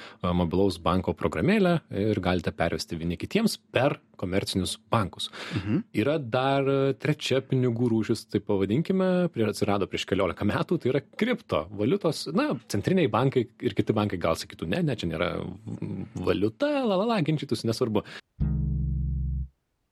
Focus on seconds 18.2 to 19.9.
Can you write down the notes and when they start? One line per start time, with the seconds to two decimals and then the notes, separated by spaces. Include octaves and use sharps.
18.40 C2 D#3 G#3